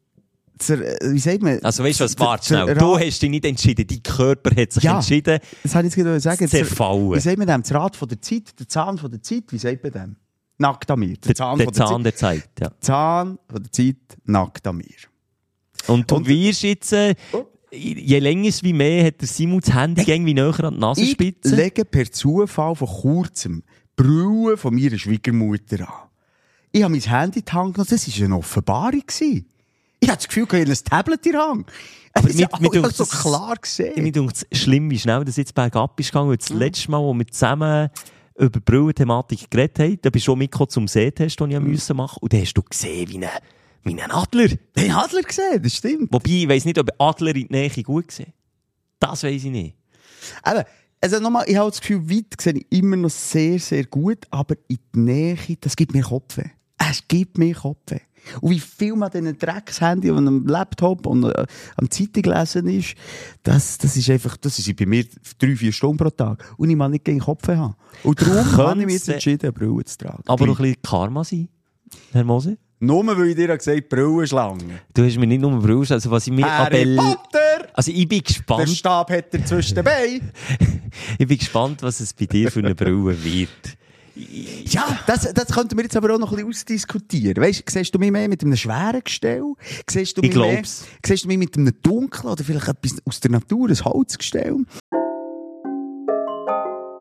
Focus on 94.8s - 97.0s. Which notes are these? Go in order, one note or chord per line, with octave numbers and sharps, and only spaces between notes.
D4 E4 F#4 C5 E5
C#4 F#4
G#4 A#4 D#5 E5
C6
C5 D#5 G5 A5 D#6
F#4